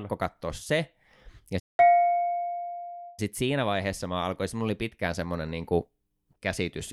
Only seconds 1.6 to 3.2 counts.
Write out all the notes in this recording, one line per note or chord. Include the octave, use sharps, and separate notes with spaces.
F5 C#7